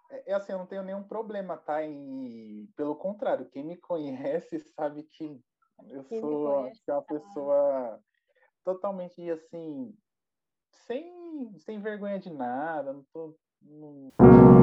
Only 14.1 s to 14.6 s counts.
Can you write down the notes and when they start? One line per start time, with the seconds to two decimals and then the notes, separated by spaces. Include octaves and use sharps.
14.19 C#2 B2 F#3 A#3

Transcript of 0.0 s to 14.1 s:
É, é, assim, eu não tenho nenhum problema, tá? Em, pelo contrário, quem me conhece sabe que eu quem sou conhece, uma tá. pessoa totalmente assim, sem, sem vergonha de nada, não tô não,